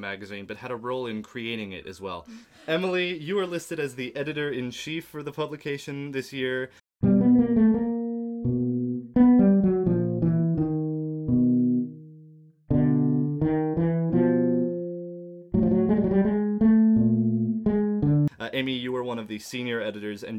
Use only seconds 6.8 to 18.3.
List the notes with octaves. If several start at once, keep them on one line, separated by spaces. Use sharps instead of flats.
B2 G3
B3
A#3
A3
A#3
B2
B3
G3
F#3
A#2 F3
E3
D#3
B2
B2 D3
D#3
E3
B2 F3
A2 F#3
F3
F#3
G#3
G3
F#3
G3
G#3
A3
A#2
G#3
D3